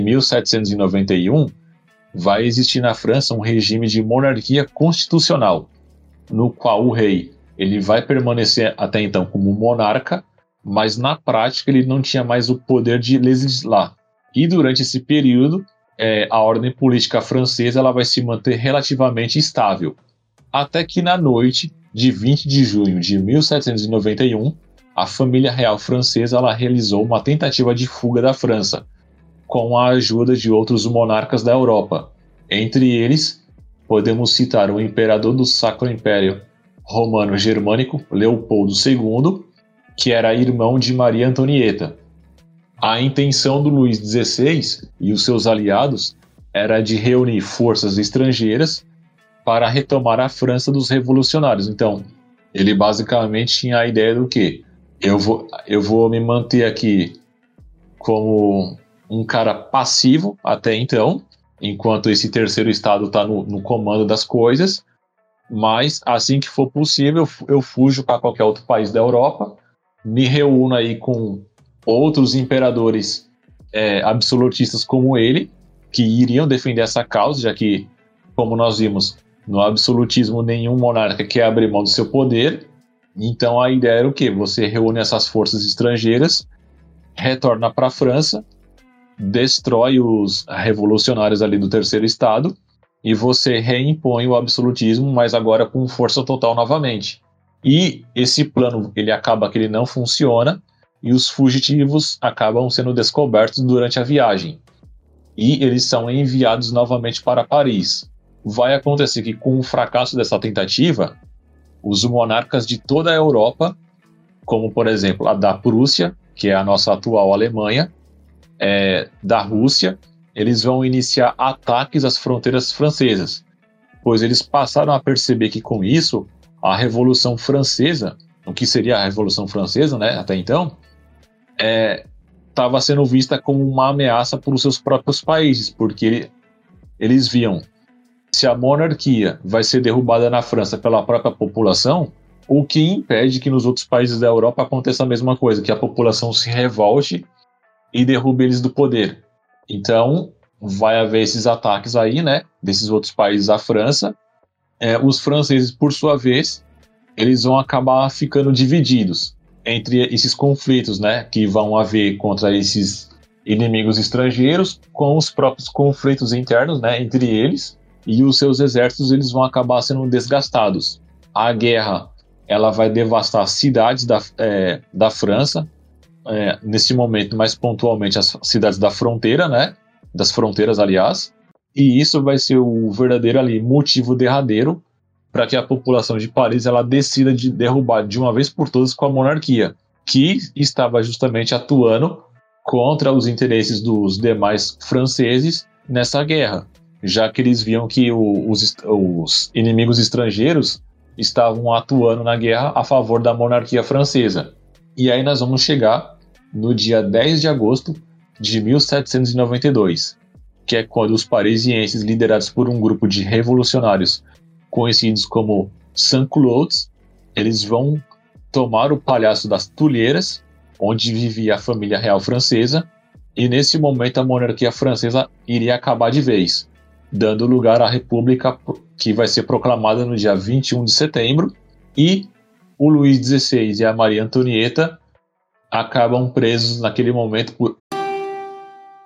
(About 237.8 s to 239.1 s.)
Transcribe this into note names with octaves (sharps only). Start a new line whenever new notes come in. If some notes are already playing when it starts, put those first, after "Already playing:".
G4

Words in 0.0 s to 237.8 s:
1791, vai existir na França um regime de monarquia constitucional, no qual o rei ele vai permanecer até então como monarca, mas na prática ele não tinha mais o poder de legislar. E durante esse período, é, a ordem política francesa ela vai se manter relativamente estável. Até que na noite de 20 de junho de 1791, a família real francesa ela realizou uma tentativa de fuga da França, com a ajuda de outros monarcas da Europa. Entre eles, podemos citar o imperador do Sacro Império romano germânico Leopoldo II, que era irmão de Maria Antonieta. A intenção do Luís XVI e os seus aliados era de reunir forças estrangeiras para retomar a França dos revolucionários. Então, ele basicamente tinha a ideia do que eu vou, eu vou me manter aqui como um cara passivo até então, enquanto esse terceiro estado está no, no comando das coisas, mas assim que for possível, eu fujo para qualquer outro país da Europa, me reúno aí com outros imperadores é, absolutistas como ele, que iriam defender essa causa, já que, como nós vimos, no absolutismo nenhum monarca quer abrir mão do seu poder. Então a ideia era o quê? Você reúne essas forças estrangeiras, retorna para a França, destrói os revolucionários ali do terceiro estado e você reimpõe o absolutismo, mas agora com força total novamente. E esse plano ele acaba que ele não funciona e os fugitivos acabam sendo descobertos durante a viagem. E eles são enviados novamente para Paris. Vai acontecer que com o fracasso dessa tentativa, os monarcas de toda a Europa, como por exemplo a da Prússia, que é a nossa atual Alemanha, é, da Rússia eles vão iniciar ataques às fronteiras francesas, pois eles passaram a perceber que com isso a Revolução Francesa, o que seria a Revolução Francesa, né, até então, estava é, sendo vista como uma ameaça para os seus próprios países, porque eles viam se a monarquia vai ser derrubada na França pela própria população, o que impede que nos outros países da Europa aconteça a mesma coisa, que a população se revolte e derrube eles do poder. Então, vai haver esses ataques aí, né, desses outros países à França. É, os franceses, por sua vez, eles vão acabar ficando divididos entre esses conflitos, né, que vão haver contra esses inimigos estrangeiros, com os próprios conflitos internos, né, entre eles e os seus exércitos, eles vão acabar sendo desgastados. A guerra, ela vai devastar cidades da, é, da França, é, nesse momento, mais pontualmente, as cidades da fronteira, né? Das fronteiras, aliás. E isso vai ser o verdadeiro ali motivo derradeiro para que a população de Paris ela decida de derrubar de uma vez por todas com a monarquia, que estava justamente atuando contra os interesses dos demais franceses nessa guerra, já que eles viam que o, os, os inimigos estrangeiros estavam atuando na guerra a favor da monarquia francesa. E aí nós vamos chegar no dia 10 de agosto de 1792, que é quando os parisienses, liderados por um grupo de revolucionários conhecidos como Sans-Culottes, eles vão tomar o Palhaço das Tulheiras, onde vivia a família real francesa, e nesse momento a monarquia francesa iria acabar de vez, dando lugar à República que vai ser proclamada no dia 21 de setembro, e o Luís XVI e a Maria Antonieta acabam presos naquele momento por